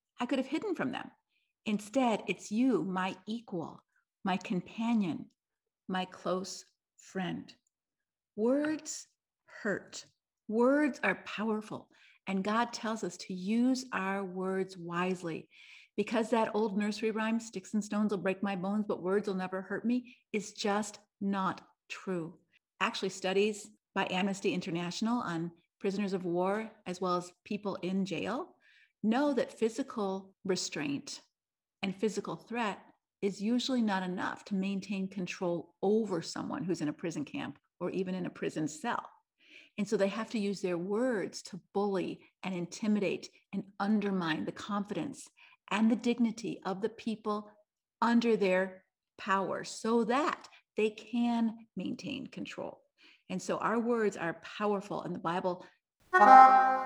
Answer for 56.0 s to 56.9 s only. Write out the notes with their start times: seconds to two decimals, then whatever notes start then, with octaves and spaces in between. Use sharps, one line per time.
56.14 F#4
56.20 G#3
56.25 C4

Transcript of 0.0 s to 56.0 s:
I could have hidden from them. Instead, it's you, my equal, my companion, my close friend. Words hurt. Words are powerful. And God tells us to use our words wisely because that old nursery rhyme, sticks and stones will break my bones, but words will never hurt me, is just not true. Actually, studies by Amnesty International on prisoners of war, as well as people in jail, know that physical restraint and physical threat is usually not enough to maintain control over someone who's in a prison camp or even in a prison cell. And so they have to use their words to bully and intimidate and undermine the confidence and the dignity of the people under their power so that they can maintain control. And so our words are powerful, and the Bible